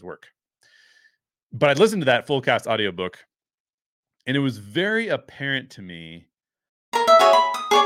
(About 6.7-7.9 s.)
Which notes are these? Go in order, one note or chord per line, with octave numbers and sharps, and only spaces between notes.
A#4 A#5
E5
F#4 G#4 C#5 E5
B5
D#6
G#4 C#5 D5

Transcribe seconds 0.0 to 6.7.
work. But I listened to that full cast audiobook and it was very apparent to me